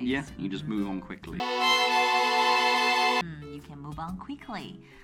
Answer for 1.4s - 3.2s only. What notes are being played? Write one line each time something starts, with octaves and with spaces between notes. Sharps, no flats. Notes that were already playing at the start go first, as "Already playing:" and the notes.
Already playing: B3 F#4 A4
C6 E6
A5 C6